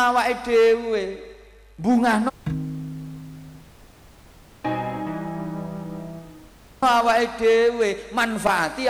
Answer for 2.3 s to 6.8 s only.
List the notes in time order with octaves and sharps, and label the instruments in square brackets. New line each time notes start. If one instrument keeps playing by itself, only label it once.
[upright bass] D#3 C4
[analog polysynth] B2 C4 [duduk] G3 [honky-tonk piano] D#4 D#5 G#5
[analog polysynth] E3